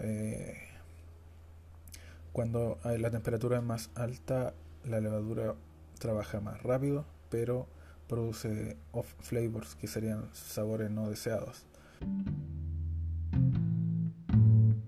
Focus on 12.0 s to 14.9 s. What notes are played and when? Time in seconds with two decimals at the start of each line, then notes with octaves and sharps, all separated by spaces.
12.01 G3 D4
12.26 E2 D3
13.33 C3 F3
13.53 A2 E3
14.29 F#2 A2